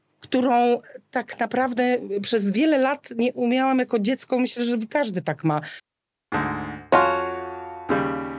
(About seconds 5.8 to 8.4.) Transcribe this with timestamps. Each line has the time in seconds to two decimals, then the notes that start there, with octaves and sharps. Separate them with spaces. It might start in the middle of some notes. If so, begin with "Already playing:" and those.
6.32 D2 G#2
6.92 F2 F4 F#4 C#5 G#5
7.89 D#2 C#3 G3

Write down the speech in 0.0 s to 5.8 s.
którą tak naprawdę przez wiele lat nie umiałam jako dziecko, myślę, że każdy tak ma,